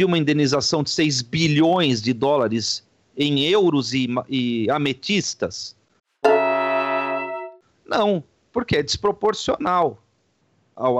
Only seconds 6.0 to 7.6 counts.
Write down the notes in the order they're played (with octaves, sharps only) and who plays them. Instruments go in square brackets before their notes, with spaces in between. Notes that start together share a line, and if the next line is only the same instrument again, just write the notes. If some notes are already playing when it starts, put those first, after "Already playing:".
[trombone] C#3 [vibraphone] F#4 A#5 [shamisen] A4 F5 [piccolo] E5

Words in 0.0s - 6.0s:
uma indenização de 6 bilhões de dólares em euros e, e ametistas?